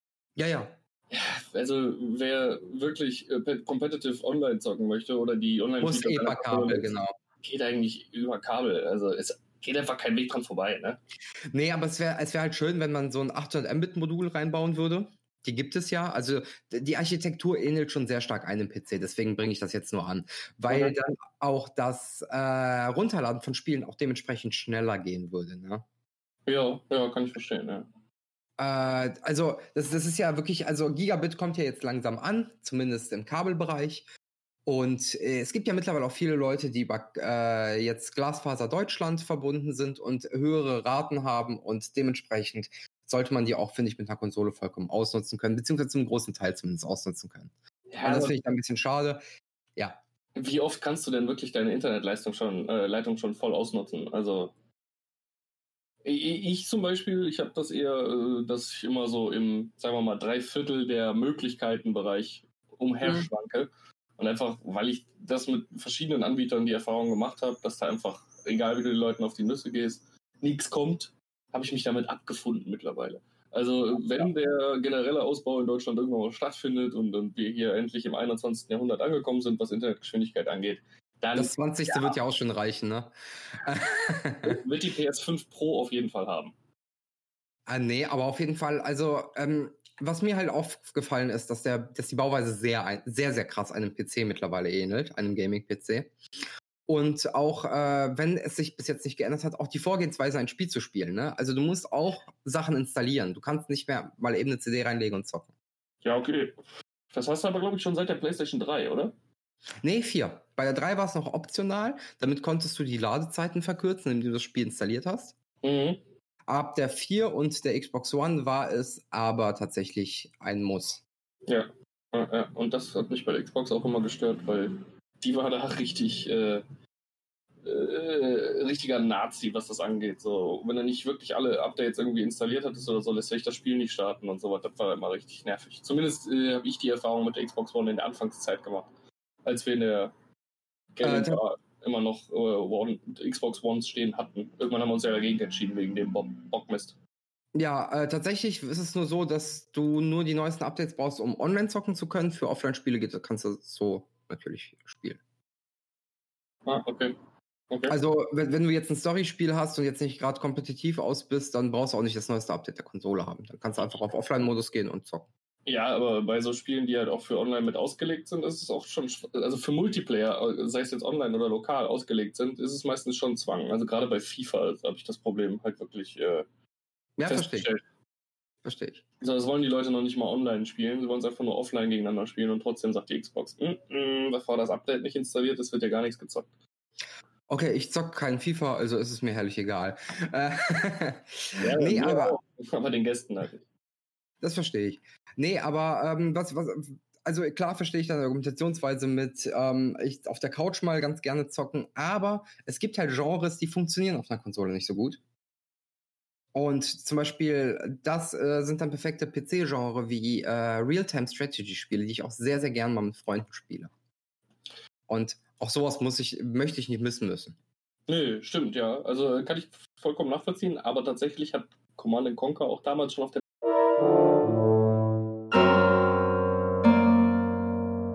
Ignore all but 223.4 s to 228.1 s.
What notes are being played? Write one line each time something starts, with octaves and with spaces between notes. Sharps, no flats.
E4 A#4 D5
D3 D#3 F3 E4 A4 D5
A2
F#2 C4 A#4 E6 F6
A#3 D5